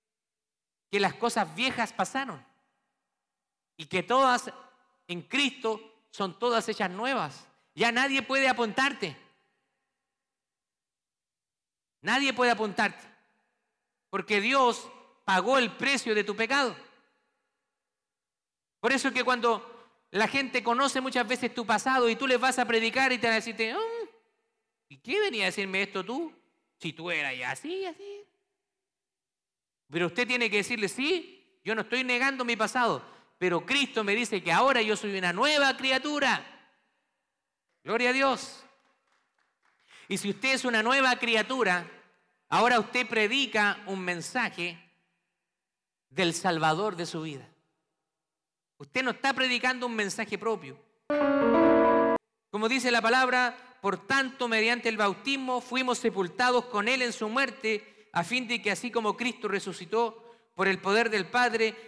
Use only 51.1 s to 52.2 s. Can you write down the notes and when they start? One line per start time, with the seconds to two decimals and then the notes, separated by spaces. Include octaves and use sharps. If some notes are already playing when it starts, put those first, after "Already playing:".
Already playing: D4
51.21 C#4
51.41 A#3
51.54 E4
51.62 D4
51.84 E4